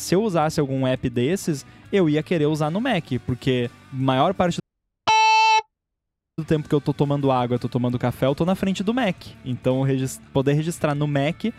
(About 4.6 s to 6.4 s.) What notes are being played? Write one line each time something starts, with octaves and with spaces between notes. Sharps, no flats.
A4